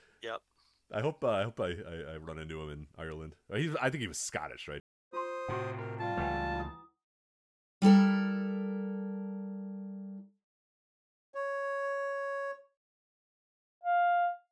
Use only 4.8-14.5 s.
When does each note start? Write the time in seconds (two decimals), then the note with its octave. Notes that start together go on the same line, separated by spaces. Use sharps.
5.13 F4 C5 C6 D#6
5.49 A2 C3 F#4 F#5
5.79 A#4 B5
5.99 G3 F4 A5
6.17 C#2 E3 A3 B4 F#5 G#5
6.56 E4 D#6
7.82 G3 E4 A4 A#4
11.35 C#5
13.84 F5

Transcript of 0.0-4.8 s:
Yep. I hope. Uh, I hope I, I, I run into him in Ireland. Uh, He, I think he was Scottish, right?